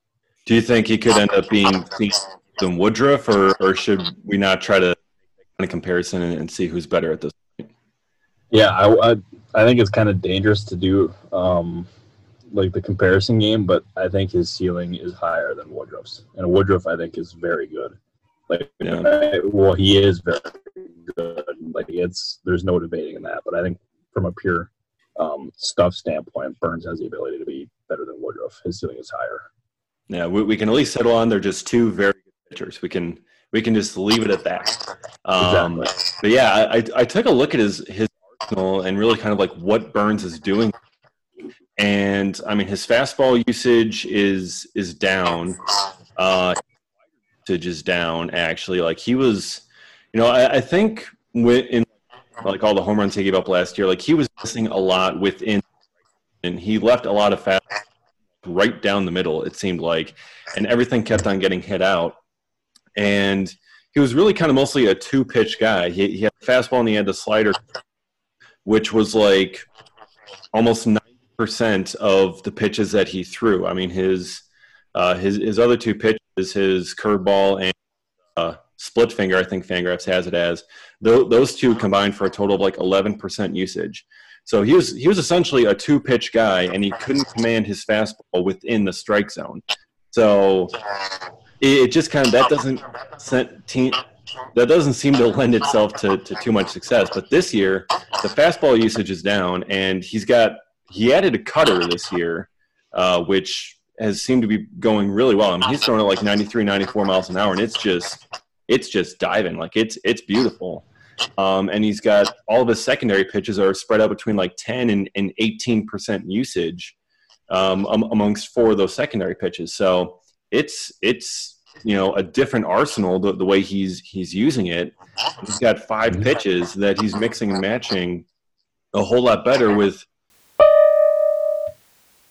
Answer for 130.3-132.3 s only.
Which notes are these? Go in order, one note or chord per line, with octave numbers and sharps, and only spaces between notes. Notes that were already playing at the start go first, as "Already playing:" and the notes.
D5 D#5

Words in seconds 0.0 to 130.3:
Do you think he could end up being than Woodruff, or, or should we not try to kind of comparison and, and see who's better at this point? Yeah, I, I, I think it's kind of dangerous to do. Um, like the comparison game, but I think his ceiling is higher than Woodruff's, and Woodruff I think is very good. Like, yeah. I, well, he is very good. Like it's there's no debating in that. But I think from a pure um, stuff standpoint, Burnes has the ability to be better than Woodruff. His ceiling is higher. Yeah, we, we can at least settle on they're just two very good pitchers. We can we can just leave it at that. Um, exactly. But yeah, I, I took a look at his his arsenal and really kind of like what Burnes is doing and I mean his fastball usage is is down. Uh, usage is down actually. Like he was, you know, I, I think in like all the home runs he gave up last year, like he was missing a lot within, and he left a lot of fast right down the middle. It seemed like, and everything kept on getting hit out, and he was really kind of mostly a two pitch guy. He, he had a fastball and he had the slider, which was like almost ninety percent of the pitches that he threw. I mean his uh, his his other two pitches, his curveball and uh, split finger, I think Fangraphs has it as. Th- those two combined for a total of like 11% usage. So he was he was essentially a two pitch guy, and he couldn't command his fastball within the strike zone. So it, just kind of that doesn't that doesn't seem to lend itself to, to too much success. But this year, the fastball usage is down, and he's got he added a cutter this year, uh, which has seemed to be going really well. I mean, he's throwing at like 93, 94 miles an hour, and it's just it's just diving like it's it's beautiful. Um, and he's got all of his secondary pitches are spread out between like 10 and, and 18 percent usage um, amongst four of those secondary pitches. So it's it's you know a different arsenal the, the way he's he's using it. He's got five mm-hmm. pitches that he's mixing and matching a whole lot better with